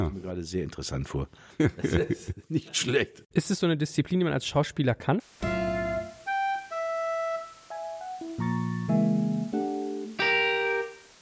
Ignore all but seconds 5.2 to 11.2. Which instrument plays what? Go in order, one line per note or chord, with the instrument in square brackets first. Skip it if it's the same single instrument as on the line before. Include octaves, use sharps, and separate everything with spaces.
[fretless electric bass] B1 F#2 A2 [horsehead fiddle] F4 [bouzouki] E5
[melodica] G5
E5
[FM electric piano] E5 G#5
F#5
E4
A#2 F3 A#5 C#6 A6
C#3 E3 G#3 A#3 E5 G#5
A3 D4 G4 A4 F#5
[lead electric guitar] G4 A#4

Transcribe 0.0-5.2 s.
kommt mir gerade sehr interessant vor. Das ist nicht schlecht. Ist es so eine Disziplin, die man als Schauspieler kann?